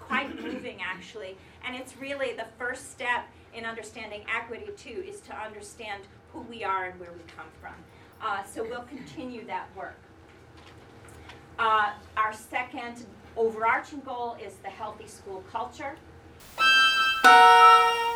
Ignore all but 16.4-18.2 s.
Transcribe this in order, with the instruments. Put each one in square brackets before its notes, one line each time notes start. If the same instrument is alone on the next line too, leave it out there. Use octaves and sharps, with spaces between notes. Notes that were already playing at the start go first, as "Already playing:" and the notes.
[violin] E6 G6
[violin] A#4 F7 [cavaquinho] F#5 [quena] E6